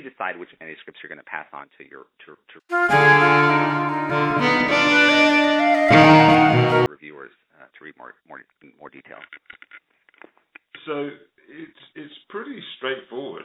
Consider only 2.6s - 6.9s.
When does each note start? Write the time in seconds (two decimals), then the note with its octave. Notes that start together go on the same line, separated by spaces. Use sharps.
2.70 F4
2.90 D3 G#4
3.20 F4
3.50 D#4
3.70 F4
3.89 D#4
4.10 D3 F4
4.39 B3 D#4
4.69 D4 F4
4.90 B4
5.09 D#5
5.29 D5
5.44 D#5
5.59 F5
5.75 D#5
5.89 D#3 F5
6.04 A#5
6.20 F#5
6.27 F5
6.34 F#5
6.49 B2
6.70 A#4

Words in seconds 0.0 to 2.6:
decide which manuscripts you're going to pass on to your to, to